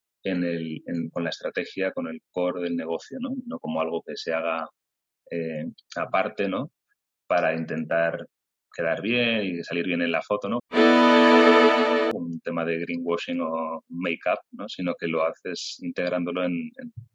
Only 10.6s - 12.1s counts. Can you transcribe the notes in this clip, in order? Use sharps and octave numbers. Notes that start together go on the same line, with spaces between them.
B3 E4 A4 D5 D#5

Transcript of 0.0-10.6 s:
en el, con la estrategia, con el core del negocio, ¿no? no como algo que se haga eh, aparte, ¿no? para intentar quedar bien y salir bien en la foto, ¿no?